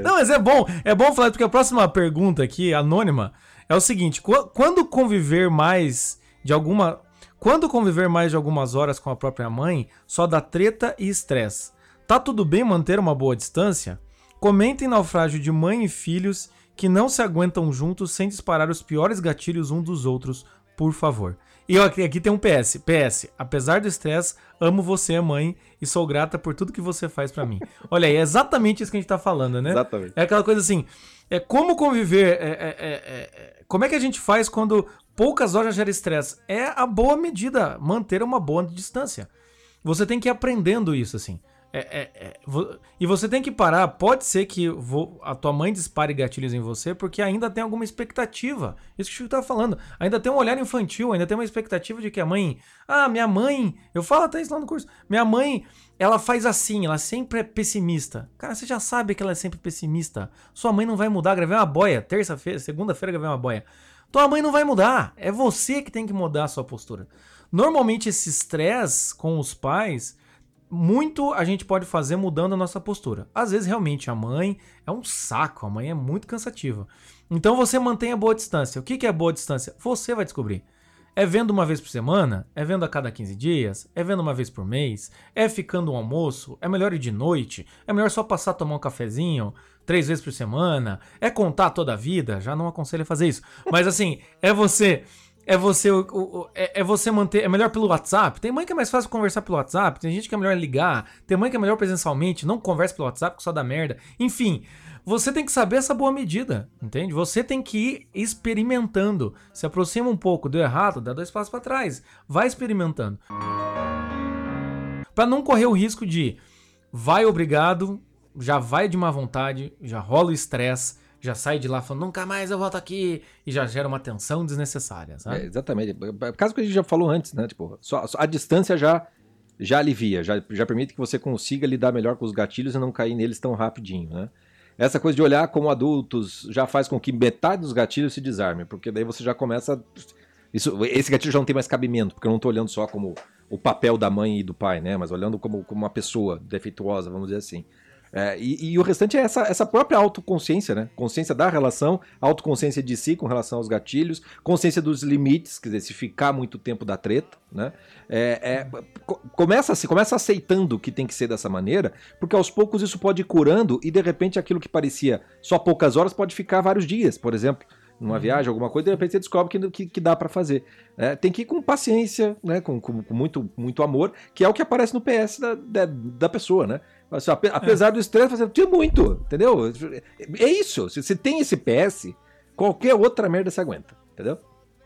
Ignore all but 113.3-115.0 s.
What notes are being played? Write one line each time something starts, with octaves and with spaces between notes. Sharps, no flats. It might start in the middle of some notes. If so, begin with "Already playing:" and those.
Already playing: G#2 G#3 C#6
G#2 C#6
D#5
D#2 C#5
C#4
C#2